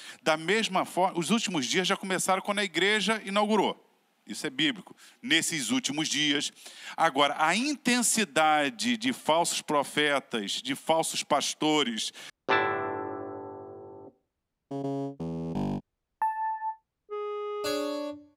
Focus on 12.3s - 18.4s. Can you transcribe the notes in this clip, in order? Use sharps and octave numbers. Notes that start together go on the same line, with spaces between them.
G1 A2 D3 D4 E4 A5
C#3
C#3
E2
G1
A5
G#4
D4 C#5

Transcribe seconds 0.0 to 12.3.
da mesma forma, os últimos dias já começaram quando a igreja inaugurou. Isso é bíblico. Nesses últimos dias. Agora, a intensidade de falsos profetas, de falsos pastores,